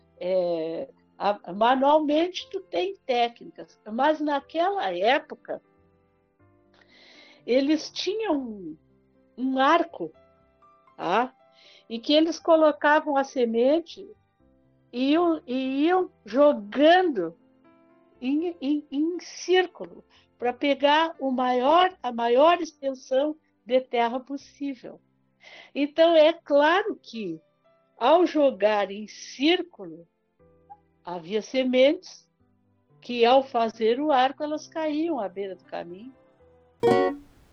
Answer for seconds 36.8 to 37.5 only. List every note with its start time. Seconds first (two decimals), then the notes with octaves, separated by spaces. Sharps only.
36.83 A#4
36.87 F#4
36.91 C#4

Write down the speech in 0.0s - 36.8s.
é, manualmente, tu tem técnicas. Mas naquela época, eles tinham um, um arco, tá? em que eles colocavam a semente e iam, e iam jogando em, em, em círculo para pegar o maior, a maior extensão de terra possível. Então é claro que ao jogar em círculo, havia sementes que, ao fazer o arco, elas caíam à beira do caminho.